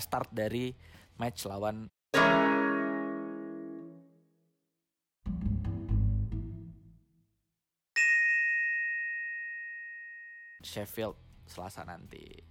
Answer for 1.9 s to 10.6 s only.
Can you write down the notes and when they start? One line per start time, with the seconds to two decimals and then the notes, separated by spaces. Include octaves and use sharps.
2.14 E3 F#3 G#3 C#4 A#4 C#5
5.26 F3 G3
5.41 C#2 G2
5.64 E2
5.88 G#1 D#2
6.32 E3
7.96 A#6 D#7 E7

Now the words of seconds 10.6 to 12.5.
Sheffield Selasa nanti